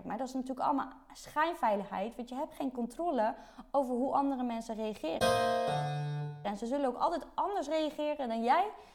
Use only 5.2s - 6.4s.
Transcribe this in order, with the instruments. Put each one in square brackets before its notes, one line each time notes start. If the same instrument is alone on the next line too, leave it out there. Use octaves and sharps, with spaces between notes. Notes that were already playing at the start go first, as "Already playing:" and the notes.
[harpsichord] A#3 D#4 C5 D#5 E5
D3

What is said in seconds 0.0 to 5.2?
Maar dat is natuurlijk allemaal schijnveiligheid, want je hebt geen controle over hoe andere mensen reageren.